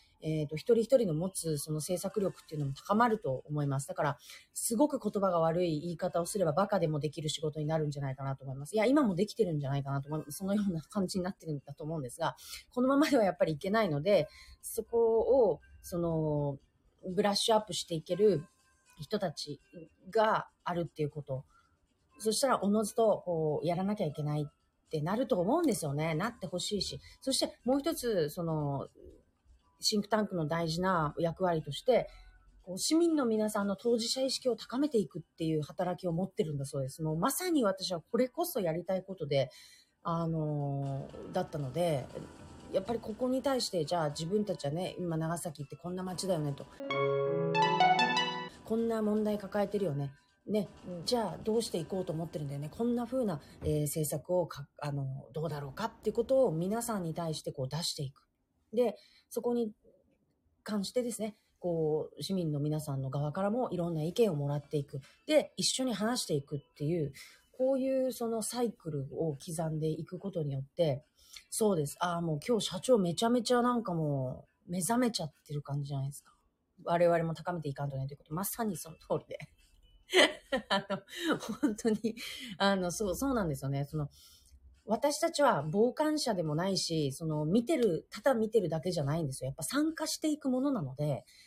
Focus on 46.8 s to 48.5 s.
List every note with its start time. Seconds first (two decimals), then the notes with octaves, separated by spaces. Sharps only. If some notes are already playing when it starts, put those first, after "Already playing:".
Already playing: C#4
46.89 C#3 C#6
47.26 E3
47.55 A5
47.62 F#3 B5
47.80 F#5
47.98 B3 A5
48.17 B5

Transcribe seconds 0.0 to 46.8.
えっ、と、一人一人の持つその政策力っていうのも高まると思います。だから、すごく言葉が悪い言い方をすればバカでもできる仕事になるんじゃないかなと思います。いや、今もできてるんじゃないかなと思います。そのような感じになってるんだと思うんですが、このままではやっぱりいけないので、そこを、その、ブラッシュアップしていける人たちがあるっていうこと。そしたら、おのずと、こう、やらなきゃいけないってなると思うんですよね。なってほしいし。そして、もう一つ、その、シンクタンクの大事な役割として、こう市民の皆さんの当事者意識を高めていくっていう働きを持ってるんだそうです。もうまさに私はこれこそやりたいことで、あのー、だったので、やっぱりここに対して、じゃあ自分たちはね、今長崎ってこんな街だよねと、